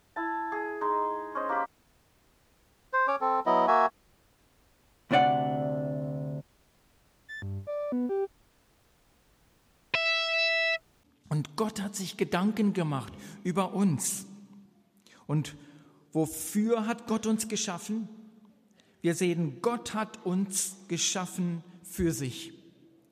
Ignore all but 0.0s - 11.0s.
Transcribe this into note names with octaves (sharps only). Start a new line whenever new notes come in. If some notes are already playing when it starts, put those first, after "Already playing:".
E4 A5
G#4
G#3 D#4
C#4 C5 D#5
A#3 G4 B5
C5
C#4 C#5 D6
C4 A4
F#3 B3 E4 D#5
A#3 F#4 E5 G#5
D2 C3 D4 D5 F#5
A6
G2
D5
B3
G4
E5